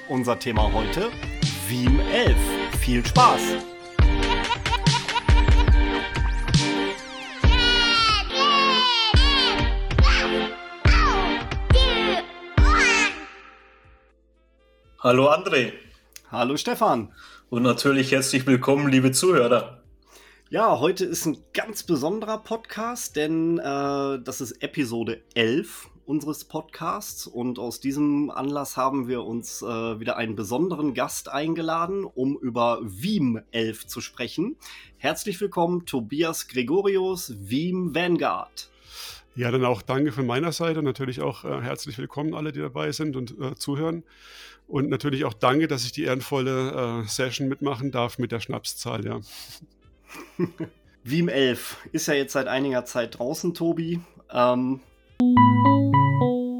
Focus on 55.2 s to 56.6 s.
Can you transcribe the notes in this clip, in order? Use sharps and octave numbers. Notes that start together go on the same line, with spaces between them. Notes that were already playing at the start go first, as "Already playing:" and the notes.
Already playing: B3
A2 B5
C#4 B5
C#3 B5
B3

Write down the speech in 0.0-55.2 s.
Unser Thema heute Veeam 11. Viel Spaß! Hallo André. Hallo Stefan. Und natürlich herzlich willkommen, liebe Zuhörer. Ja, heute ist ein ganz besonderer Podcast, denn äh, das ist Episode 11 unseres Podcasts und aus diesem Anlass haben wir uns äh, wieder einen besonderen Gast eingeladen, um über Veeam 11 zu sprechen. Herzlich willkommen, Tobias Gregorius, Veeam Vanguard. Ja, dann auch danke von meiner Seite. Natürlich auch äh, herzlich willkommen alle, die dabei sind und äh, zuhören. Und natürlich auch danke, dass ich die ehrenvolle äh, Session mitmachen darf mit der Schnapszahl, ja. Veeam 11 ist ja jetzt seit einiger Zeit draußen, Tobi. Ähm,